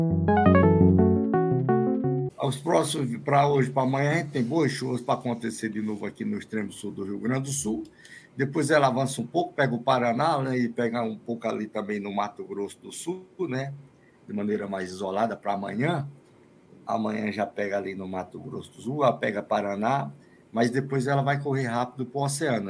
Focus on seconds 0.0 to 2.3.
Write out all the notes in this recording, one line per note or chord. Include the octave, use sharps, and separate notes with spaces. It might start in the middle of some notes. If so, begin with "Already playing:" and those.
Already playing: E3
F#2
G#3 G#5
F#5
F#2 D#5
C#5
E3 A4
F#2
A3 F#4
C#4
E3 F#4
C3
A3 F#4
C4
C#3 F#4